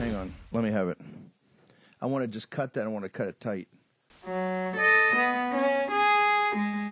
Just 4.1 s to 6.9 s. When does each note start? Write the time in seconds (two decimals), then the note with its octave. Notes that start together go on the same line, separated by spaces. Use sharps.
4.25 F#3
4.77 A4 D#5
5.16 B3
5.52 C#4
5.91 G#4
6.56 G#3